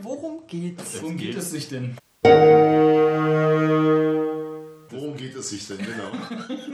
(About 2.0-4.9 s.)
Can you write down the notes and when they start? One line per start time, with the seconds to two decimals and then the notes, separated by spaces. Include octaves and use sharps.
2.25 D#3 A#4 F#5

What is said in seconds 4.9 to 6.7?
Worum geht es sich denn genau?